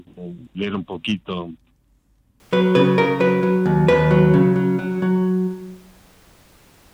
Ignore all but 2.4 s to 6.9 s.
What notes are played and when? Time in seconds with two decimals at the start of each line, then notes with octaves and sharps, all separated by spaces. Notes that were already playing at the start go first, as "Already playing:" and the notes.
2.53 F#3 B4
2.75 C#3 B4
2.98 C#3 A#4
3.20 F#3 B4
3.43 F#3
3.66 D#2
3.88 D#2 B4
4.11 F#3
4.34 C#3
4.56 F#3
4.79 F#3
5.02 F#3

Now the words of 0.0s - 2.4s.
leer un poquito